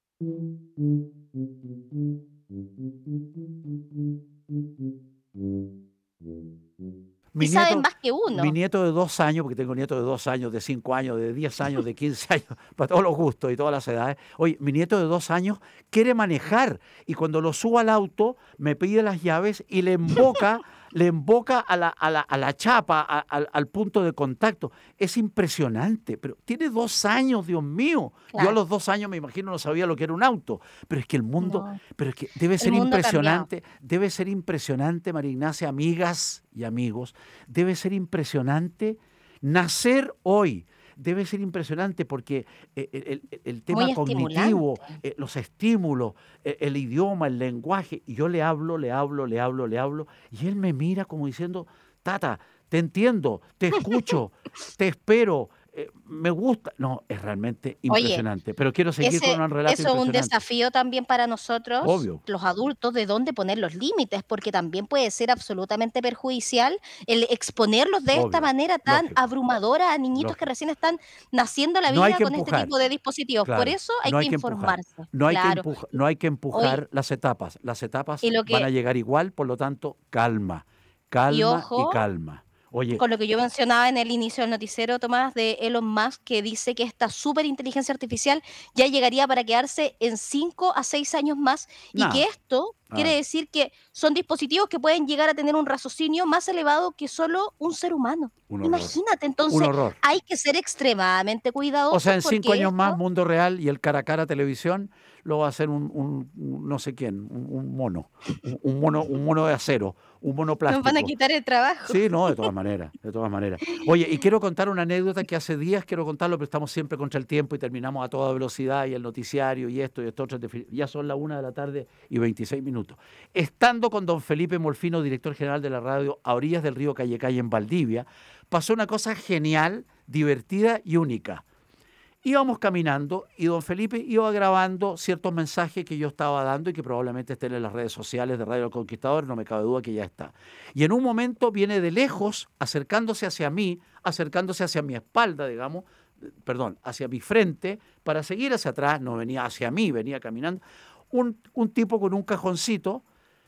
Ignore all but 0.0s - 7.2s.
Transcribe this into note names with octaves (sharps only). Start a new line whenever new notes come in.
E3
D3
C3
B2
D3
G2
C3
D3
E3
D3
D3
D3
C3
G2
E2
F#2